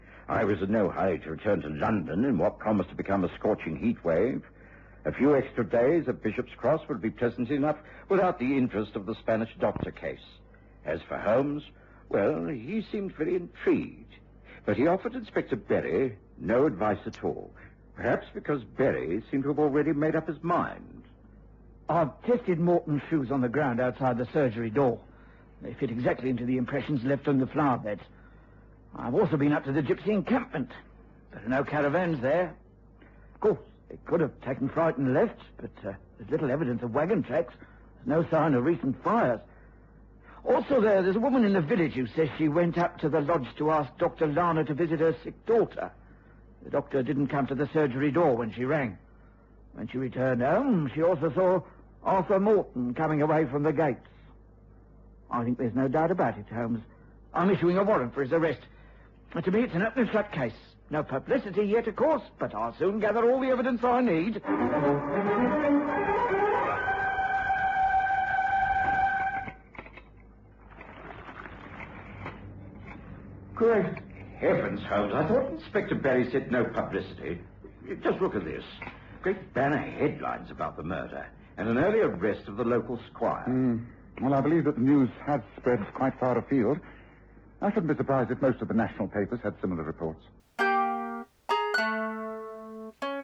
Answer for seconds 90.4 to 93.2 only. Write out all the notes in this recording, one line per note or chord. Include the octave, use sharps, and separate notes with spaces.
A#3 G4 G6
G#4 A#5
A3 F#6
C#4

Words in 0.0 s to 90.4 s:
I was in no hurry to return to London in what promised to become a scorching heat wave. A few extra days at Bishop's Cross would be pleasant enough without the interest of the Spanish doctor case. As for Holmes, well, he seemed very intrigued. But he offered Inspector Berry no advice at all. Perhaps because Berry seemed to have already made up his mind. I've tested Morton's shoes on the ground outside the surgery door. They fit exactly into the impressions left on the flower beds. I've also been up to the gypsy encampment. There are no caravans there. Of course, they could have taken fright and left, but uh, there's little evidence of wagon tracks. There's no sign of recent fires. Also, there, there's a woman in the village who says she went up to the lodge to ask Dr. Lana to visit her sick daughter. The doctor didn't come to the surgery door when she rang. When she returned home, she also saw Arthur Morton coming away from the gates. I think there's no doubt about it, Holmes. I'm issuing a warrant for his arrest. And to me, it's an open and shut case. No publicity yet, of course, but I'll soon gather all the evidence I need. Great heavens, Holmes. I thought Inspector Berry said no publicity. Just look at this. Great banner headlines about the murder and an early arrest of the local squire. Mm. Well, I believe that the news has spread quite far afield. I shouldn't be surprised if most of the national papers had similar reports.